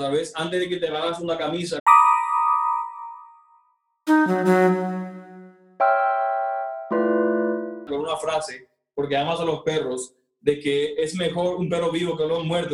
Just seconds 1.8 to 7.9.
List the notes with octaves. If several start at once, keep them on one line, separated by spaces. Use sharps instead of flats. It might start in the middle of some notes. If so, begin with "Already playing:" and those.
A#5 B5 D6 D#6
D#4
F#3
F#3
C#5 E5 G5 C6 E6 F6
A3 E4 F4 B4 D5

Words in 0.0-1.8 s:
tal vez antes de que te hagas una camisa